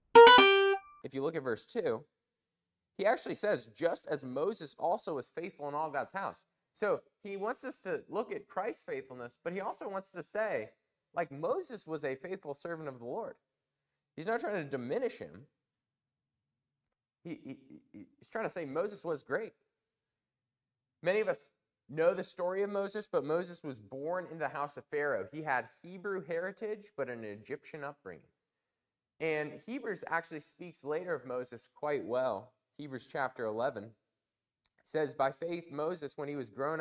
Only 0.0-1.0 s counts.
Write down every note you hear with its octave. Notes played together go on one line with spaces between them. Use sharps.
A#4
B4
G4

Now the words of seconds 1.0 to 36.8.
if you look at verse 2, he actually says, just as Moses also was faithful in all God's house. So he wants us to look at Christ's faithfulness, but he also wants to say, like Moses was a faithful servant of the Lord. He's not trying to diminish him. He, he, he's trying to say Moses was great. Many of us know the story of Moses, but Moses was born in the house of Pharaoh. He had Hebrew heritage, but an Egyptian upbringing. And Hebrews actually speaks later of Moses quite well. Hebrews chapter 11 says, By faith, Moses, when he was grown